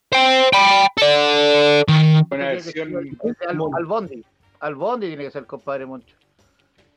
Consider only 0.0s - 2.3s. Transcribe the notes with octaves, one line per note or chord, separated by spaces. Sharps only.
C5 G5
G5 B5
A4 D5
D#3